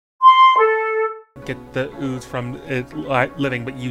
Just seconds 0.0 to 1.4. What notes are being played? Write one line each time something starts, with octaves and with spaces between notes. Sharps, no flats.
C6
A4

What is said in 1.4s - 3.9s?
get the ooze from it living, but you